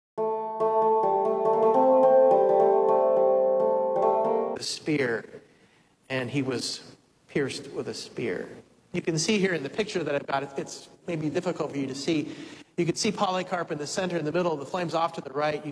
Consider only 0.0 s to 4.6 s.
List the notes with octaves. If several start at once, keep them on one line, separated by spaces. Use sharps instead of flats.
A3
A3
A3
G3
A3
A3
A#3
A3
C4
C4
G3
G3
A3
A3
G3
A3
G3
A3
A#3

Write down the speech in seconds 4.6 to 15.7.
a spear, and he was pierced with a spear. You can see here in the picture that I've got, it's maybe difficult for you to see. You can see Polycarp in the center, in the middle, the flames off to the right. You